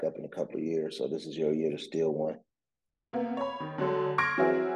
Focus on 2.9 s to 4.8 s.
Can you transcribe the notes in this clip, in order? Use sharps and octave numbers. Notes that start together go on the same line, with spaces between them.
C3 A#3 B3
C#5 B5
D#3
D3 F#3 G#3 A4
C6 C#6 F6 G#6 A#6 D7
E3 F#3 C4 E4 F#4 G#4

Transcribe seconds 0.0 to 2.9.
up in a couple of years. So this is your year to steal one.